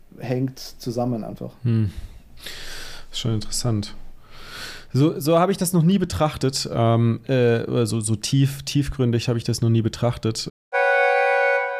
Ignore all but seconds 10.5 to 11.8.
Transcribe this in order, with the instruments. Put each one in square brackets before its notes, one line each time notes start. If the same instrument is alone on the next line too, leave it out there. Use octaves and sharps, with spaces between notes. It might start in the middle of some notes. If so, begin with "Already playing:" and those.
[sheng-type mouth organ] B4 C#5 F#5 G5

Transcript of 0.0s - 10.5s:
hängt zusammen einfach. Hm. Das ist schon interessant. So, so habe ich das noch nie betrachtet. Ähm, äh, so, so tief, tiefgründig habe ich das noch nie betrachtet.